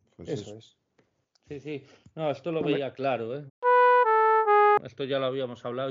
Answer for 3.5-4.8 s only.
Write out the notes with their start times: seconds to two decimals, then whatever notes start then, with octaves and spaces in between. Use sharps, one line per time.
3.64 B4
4.05 A4
4.47 G#4